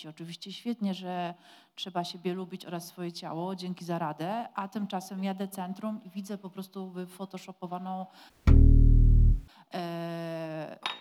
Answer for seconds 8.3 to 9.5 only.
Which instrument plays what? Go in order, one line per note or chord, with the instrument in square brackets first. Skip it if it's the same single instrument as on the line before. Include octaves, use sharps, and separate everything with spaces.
[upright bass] D#1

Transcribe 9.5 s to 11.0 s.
e,